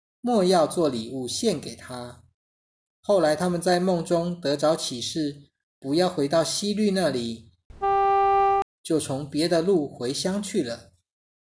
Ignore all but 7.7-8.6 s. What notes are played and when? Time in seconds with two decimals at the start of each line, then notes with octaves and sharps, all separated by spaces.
7.83 G4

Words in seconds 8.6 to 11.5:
就从别的路回乡去了。